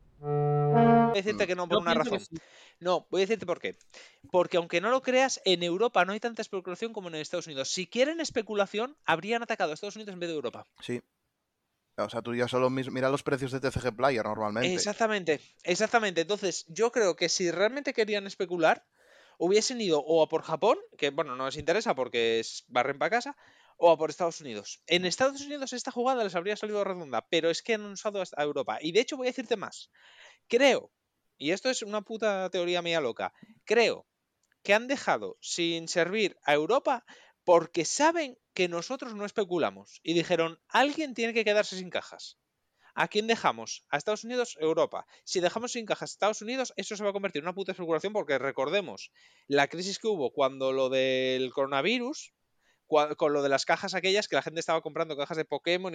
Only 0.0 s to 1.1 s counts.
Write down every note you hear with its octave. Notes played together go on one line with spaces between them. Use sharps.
D3
A#3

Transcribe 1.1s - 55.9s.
a decirte que no por Yo una razón. sí. No, voy a decirte por qué. Porque aunque no lo creas, en Europa no hay tanta especulación como en Estados Unidos. Si quieren especulación, habrían atacado a Estados Unidos en vez de Europa. Sí. O sea, tú ya solo mira los precios de TCG Player normalmente. Exactamente, exactamente. Entonces, yo creo que si realmente querían especular, hubiesen ido o a por Japón, que bueno, no les interesa porque es barren para casa, o a por Estados Unidos. En Estados Unidos esta jugada les habría salido redonda, pero es que han usado a Europa. Y de hecho voy a decirte más. Creo, y esto es una puta teoría mía loca, creo que han dejado sin servir a Europa porque saben que nosotros no especulamos. Y dijeron, alguien tiene que quedarse sin cajas. ¿A quién dejamos? ¿A Estados Unidos? Europa. Si dejamos sin cajas a Estados Unidos, eso se va a convertir en una puta especulación porque recordemos la crisis que hubo cuando lo del coronavirus, con lo de las cajas aquellas que la gente estaba comprando cajas de Pokémon